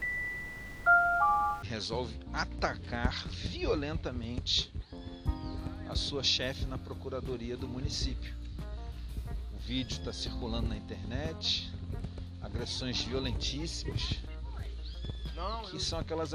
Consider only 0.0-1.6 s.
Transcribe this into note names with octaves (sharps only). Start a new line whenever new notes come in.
B6
F5 F6
G#5 D6